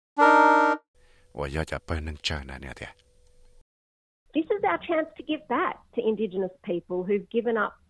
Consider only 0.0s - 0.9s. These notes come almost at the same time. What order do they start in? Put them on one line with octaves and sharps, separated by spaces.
D4 A#4 D#4